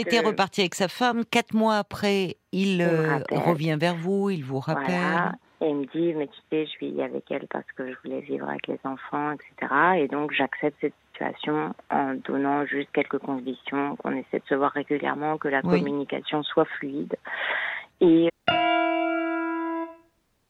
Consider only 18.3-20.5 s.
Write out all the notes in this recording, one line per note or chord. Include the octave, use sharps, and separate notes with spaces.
E4 F5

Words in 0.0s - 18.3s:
était reparti avec sa femme. Quatre mois après, il, euh, revient vers vous, il vous rappelle. Et il me dit, mais tu sais, je suis avec elle parce que je voulais vivre avec les enfants, etc. Et donc, j'accepte cette situation en donnant juste quelques conditions, qu'on essaie de se voir régulièrement, que la communication soit fluide et